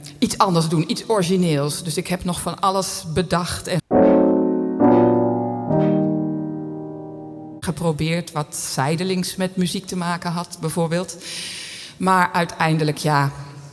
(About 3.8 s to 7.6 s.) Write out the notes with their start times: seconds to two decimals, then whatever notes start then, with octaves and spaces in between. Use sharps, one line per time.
3.91 F#3 A3 C4 D#4 F#4
4.80 A#2 F#3 B3 D4
5.68 D#3 G3 A#3 D#4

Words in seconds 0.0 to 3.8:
iets anders doen, iets origineels. Dus ik heb nog van alles bedacht en